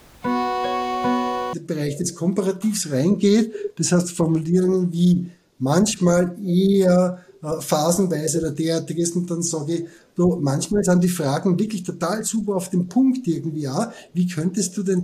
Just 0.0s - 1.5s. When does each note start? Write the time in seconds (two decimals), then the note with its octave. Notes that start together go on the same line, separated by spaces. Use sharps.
0.24 B3 F#4
0.64 C#5
1.04 B3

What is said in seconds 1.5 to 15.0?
den Bereich des Komparativs reingeht, das heißt Formulierungen wie manchmal eher phasenweise oder derartiges und dann sage ich, du, manchmal sind die Fragen wirklich total super auf den Punkt irgendwie, ja, wie könntest du denn